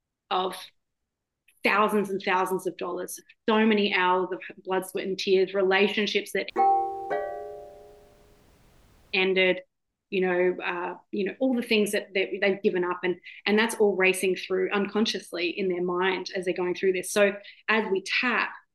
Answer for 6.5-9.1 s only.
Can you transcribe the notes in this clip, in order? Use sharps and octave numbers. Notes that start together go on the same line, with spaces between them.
F4 G4 A#4 G5
G#4 C#5 D5 F5